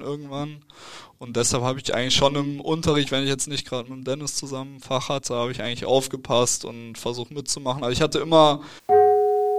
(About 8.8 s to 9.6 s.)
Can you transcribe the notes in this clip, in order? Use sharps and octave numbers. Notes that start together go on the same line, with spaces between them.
G#4 F#5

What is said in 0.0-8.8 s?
irgendwann. Und deshalb habe ich eigentlich schon im Unterricht, wenn ich jetzt nicht gerade mit Dennis zusammen Fach hatte, habe ich eigentlich aufgepasst und versucht mitzumachen. Also ich hatte immer